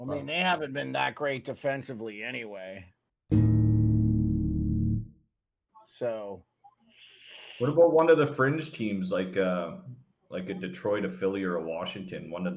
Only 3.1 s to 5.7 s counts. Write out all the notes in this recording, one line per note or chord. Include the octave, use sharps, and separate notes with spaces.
D1 A2 D#3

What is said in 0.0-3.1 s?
mean, they haven't been that great defensively anyway.